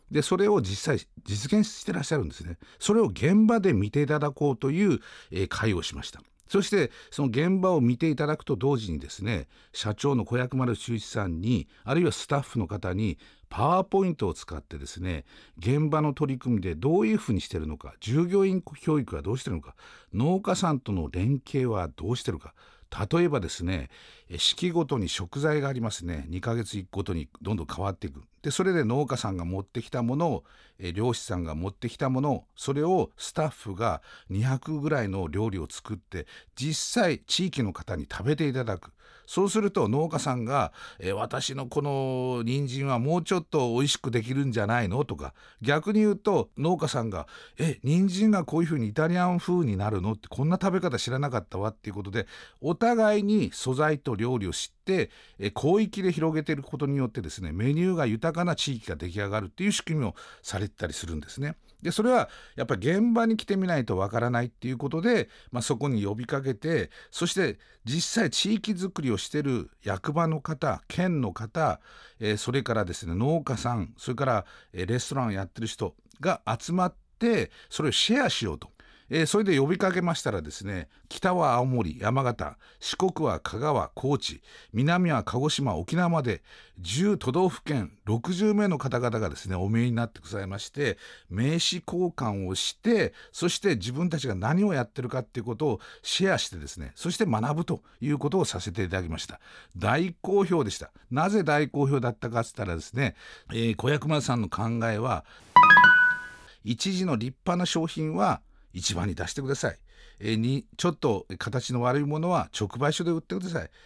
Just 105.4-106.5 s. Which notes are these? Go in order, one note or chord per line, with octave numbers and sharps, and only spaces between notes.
B5
D#6
G#6
B5
F#6